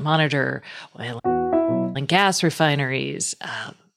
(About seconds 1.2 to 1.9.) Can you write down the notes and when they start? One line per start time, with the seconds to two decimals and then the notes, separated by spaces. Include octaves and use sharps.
1.24 E2 F#4 F#5
1.53 E4 E5
1.68 B2 F#3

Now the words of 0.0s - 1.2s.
monitor oil